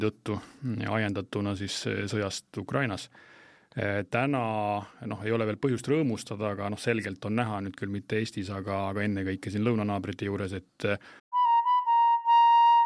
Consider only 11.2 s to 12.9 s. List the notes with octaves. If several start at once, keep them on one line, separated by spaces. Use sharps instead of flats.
B5
A#5
B5
A#5
A#5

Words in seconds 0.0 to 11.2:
tõttu, ajendatuna siis sõjast Ukrainas. Äh, täna noh, ei ole veel põhjust rõõmustada, aga noh, selgelt on näha nüüd küll mitte Eestis, aga, aga ennekõike siin lõunanaabrite juures, et äh,